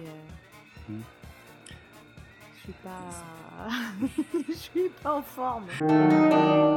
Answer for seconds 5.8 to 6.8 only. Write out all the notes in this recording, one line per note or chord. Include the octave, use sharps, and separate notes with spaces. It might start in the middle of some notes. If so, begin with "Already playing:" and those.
Already playing: D#3
A3
F#3
D#4
D#3 D4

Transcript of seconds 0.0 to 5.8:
euh, Hmm. Je suis pas. je suis pas en forme.